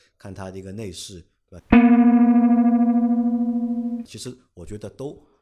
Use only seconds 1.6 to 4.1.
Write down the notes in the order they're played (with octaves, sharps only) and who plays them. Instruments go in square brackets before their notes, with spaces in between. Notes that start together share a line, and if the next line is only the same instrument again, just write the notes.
[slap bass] A#3 B3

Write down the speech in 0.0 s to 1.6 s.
看它的一个内饰，对吧？